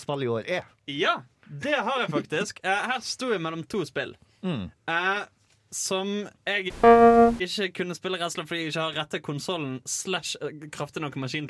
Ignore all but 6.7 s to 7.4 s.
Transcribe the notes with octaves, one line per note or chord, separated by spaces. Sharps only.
A#3